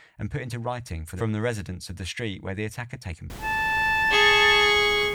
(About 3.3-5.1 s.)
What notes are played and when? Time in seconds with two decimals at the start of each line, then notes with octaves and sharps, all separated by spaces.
3.41 A5
4.11 G#4 C#6